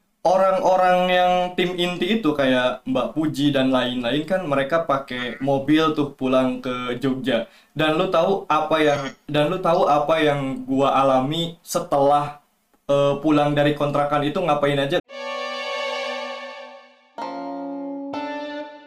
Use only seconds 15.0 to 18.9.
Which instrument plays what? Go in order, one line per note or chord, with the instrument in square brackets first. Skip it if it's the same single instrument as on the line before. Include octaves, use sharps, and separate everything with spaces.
[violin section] B3 C#5 D5 G5 A5
[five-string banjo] F3 A#3 [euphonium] C#4
[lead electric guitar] D4 [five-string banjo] A4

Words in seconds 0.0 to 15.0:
Orang-orang yang tim inti itu kayak Mbak Puji dan lain-lain kan mereka pakai mobil tuh pulang ke Jogja. Dan lu tahu apa yang dan lu tahu apa yang gua alami setelah eh, pulang dari kontrakan itu ngapain aja?